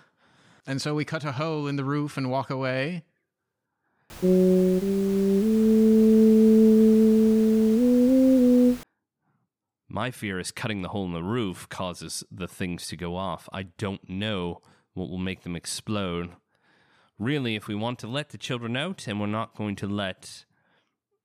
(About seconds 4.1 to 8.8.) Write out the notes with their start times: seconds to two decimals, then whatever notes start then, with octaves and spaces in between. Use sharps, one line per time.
4.23 F#3
4.82 G3
5.42 A3
7.79 B3
8.09 C4
8.38 B3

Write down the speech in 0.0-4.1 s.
And so we cut a hole in the roof and walk away?